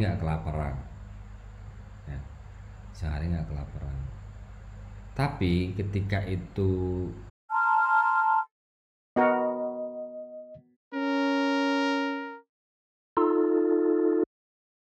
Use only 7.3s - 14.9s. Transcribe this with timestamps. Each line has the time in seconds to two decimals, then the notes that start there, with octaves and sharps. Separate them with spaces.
7.51 A5 A#5 C6 F6
9.16 B3 F#4 A#4 D#5
10.94 C#4 A#4
13.17 D#4 F4 A4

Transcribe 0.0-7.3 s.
nggak kelaparan ya. Siang hari nggak kelaparan. Tapi ketika itu